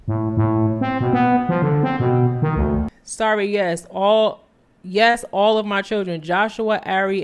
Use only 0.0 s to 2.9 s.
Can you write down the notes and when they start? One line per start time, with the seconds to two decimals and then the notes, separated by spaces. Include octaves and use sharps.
0.08 A2
0.37 A2
0.81 C4
1.01 B2
1.13 B3
1.49 F3
1.62 D3
1.83 C4
2.00 B2
2.42 D#3
2.57 D2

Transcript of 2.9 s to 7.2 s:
Sorry, yes. All yes, all of my children. Joshua, Ari,